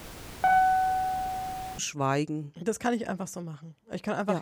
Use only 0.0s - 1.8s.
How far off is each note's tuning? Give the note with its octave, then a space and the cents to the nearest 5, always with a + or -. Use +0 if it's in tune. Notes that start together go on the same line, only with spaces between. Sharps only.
F#5 +25